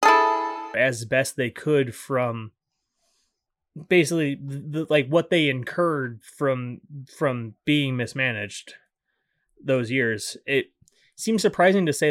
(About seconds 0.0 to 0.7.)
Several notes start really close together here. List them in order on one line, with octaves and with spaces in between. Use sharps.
G#4 A4 E4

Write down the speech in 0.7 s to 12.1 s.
as best they could from basically the, like what they incurred from from being mismanaged those years. It seems surprising to say